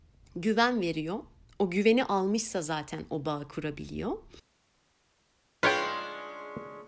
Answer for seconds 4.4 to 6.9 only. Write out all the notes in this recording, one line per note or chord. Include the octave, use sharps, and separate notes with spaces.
G#3 C#4 D4 F4 B4 C#5 G5